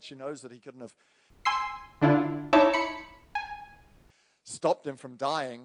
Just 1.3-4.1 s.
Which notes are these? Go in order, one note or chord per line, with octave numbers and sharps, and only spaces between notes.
G#5 C6 E6 C7
D3 D4 E4 F4
D#4 E4 C#5 E5 A5 D6
B5 C#7
G#5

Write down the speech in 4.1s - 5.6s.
stopped him from dying.